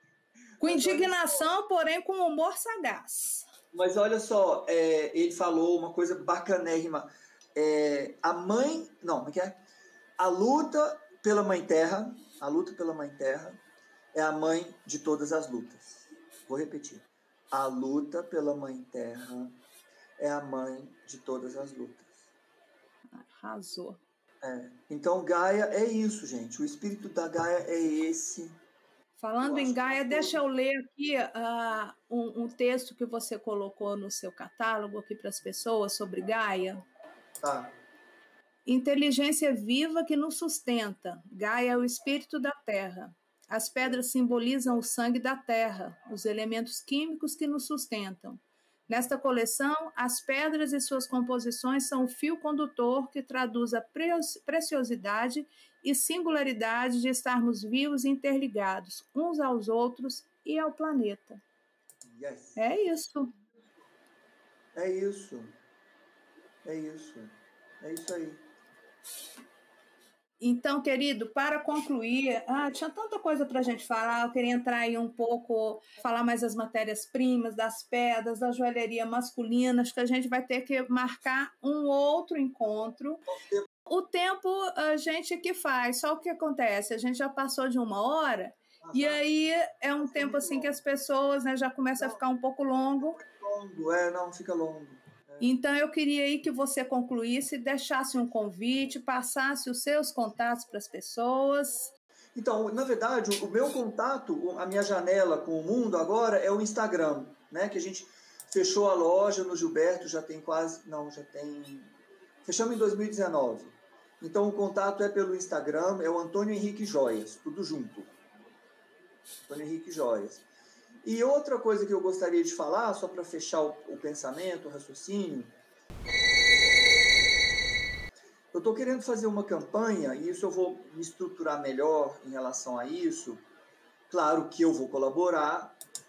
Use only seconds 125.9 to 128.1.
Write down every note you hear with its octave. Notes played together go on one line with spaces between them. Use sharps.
B6 C#7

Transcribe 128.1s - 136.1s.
eu estou querendo fazer uma campanha, e isso eu vou me estruturar melhor em relação a isso. Claro que eu vou colaborar,